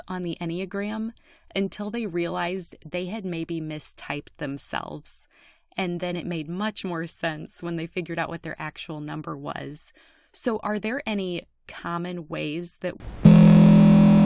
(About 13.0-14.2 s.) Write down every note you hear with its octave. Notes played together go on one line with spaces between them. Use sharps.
E3 G#3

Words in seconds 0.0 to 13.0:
on the Enneagram until they realized they had maybe mistyped themselves. And then it made much more sense when they figured out what their actual number was. So, are there any common ways that